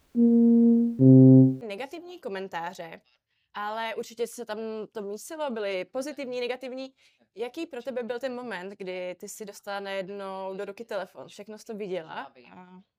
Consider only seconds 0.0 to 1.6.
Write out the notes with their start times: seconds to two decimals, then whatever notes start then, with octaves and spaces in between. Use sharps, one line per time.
0.16 A#3
1.00 C3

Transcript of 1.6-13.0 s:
negativní komentáře ale určitě se tam to mísilo, byly pozitivní, negativní. Jaký pro tebe byl ten moment, kdy ty si dostala najednou do ruky telefon, všechno jsi to viděla? A...